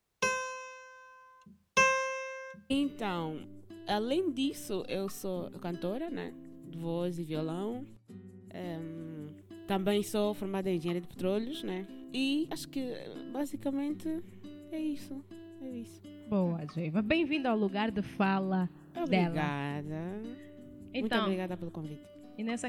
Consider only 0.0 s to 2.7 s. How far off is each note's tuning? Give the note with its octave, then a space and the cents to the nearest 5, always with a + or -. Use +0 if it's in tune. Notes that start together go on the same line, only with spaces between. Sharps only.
C5 -25
C5 +15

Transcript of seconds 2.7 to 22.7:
então, além disso, eu sou cantora, né? De voz e violão. Ehm, também sou formada em engenharia de petróleos, né? E acho que basicamente é isso. É isso. Boa, Jaiva. Bem-vindo ao lugar de fala dela. Obrigada. Muito Então, obrigada pelo convite. e nessa